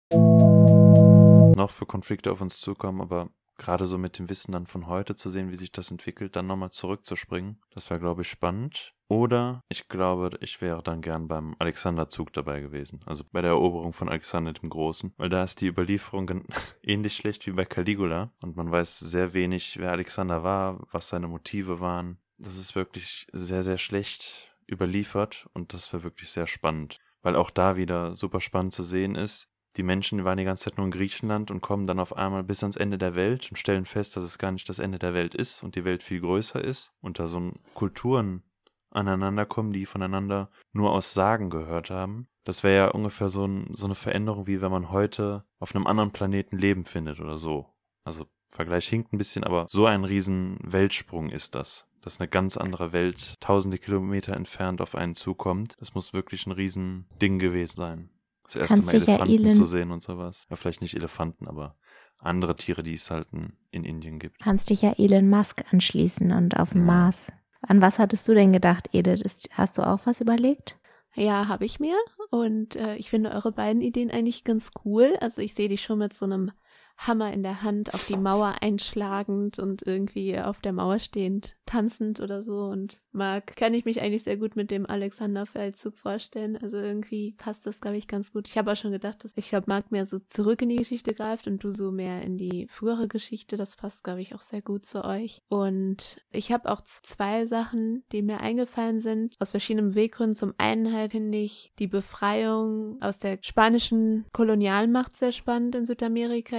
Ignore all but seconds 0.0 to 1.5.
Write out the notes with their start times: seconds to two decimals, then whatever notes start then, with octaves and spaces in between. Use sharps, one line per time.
0.13 A2 E3 A3
0.40 G#3
0.68 G#3
0.96 G#3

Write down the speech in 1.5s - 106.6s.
noch für Konflikte auf uns zukommen, aber gerade so mit dem Wissen dann von heute zu sehen, wie sich das entwickelt, dann nochmal zurückzuspringen, das wäre, glaube ich, spannend. Oder ich glaube, ich wäre dann gern beim Alexanderzug dabei gewesen, also bei der Eroberung von Alexander dem Großen, weil da ist die Überlieferung ähnlich schlecht wie bei Caligula und man weiß sehr wenig, wer Alexander war, was seine Motive waren. Das ist wirklich sehr, sehr schlecht überliefert und das wäre wirklich sehr spannend weil auch da wieder super spannend zu sehen ist. Die Menschen waren die ganze Zeit nur in Griechenland und kommen dann auf einmal bis ans Ende der Welt und stellen fest, dass es gar nicht das Ende der Welt ist und die Welt viel größer ist und da so Kulturen aneinander kommen, die voneinander nur aus Sagen gehört haben. Das wäre ja ungefähr so, ein, so eine Veränderung, wie wenn man heute auf einem anderen Planeten Leben findet oder so. Also Vergleich hinkt ein bisschen, aber so ein riesen Weltsprung ist das. Dass eine ganz andere Welt tausende Kilometer entfernt auf einen zukommt. Das muss wirklich ein riesen Ding gewesen sein. Das erste Kannst Mal dich ja Elefanten Elon- zu sehen und sowas. Ja, vielleicht nicht Elefanten, aber andere Tiere, die es halt in in Indien gibt. Kannst dich ja Elon Musk anschließen und auf dem Ja. Mars. An was hattest du denn gedacht, Edith? Ist, hast du auch was überlegt? Ja, habe ich mir. Und äh, ich finde eure beiden Ideen eigentlich ganz cool. Also ich sehe die schon mit so einem Hammer in der Hand auf die Mauer einschlagend und irgendwie auf der Mauer stehend, tanzend oder so. Und Marc, kann ich mich eigentlich sehr gut mit dem Alexanderfeldzug vorstellen. Also irgendwie passt das, glaube ich, ganz gut. Ich habe auch schon gedacht, dass ich glaube, Marc mehr so zurück in die Geschichte greift und du so mehr in die frühere Geschichte. Das passt, glaube ich, auch sehr gut zu euch. Und ich habe auch zwei Sachen, die mir eingefallen sind, aus verschiedenen Beweggründen. Zum einen halt finde ich die Befreiung aus der spanischen Kolonialmacht sehr spannend in Südamerika.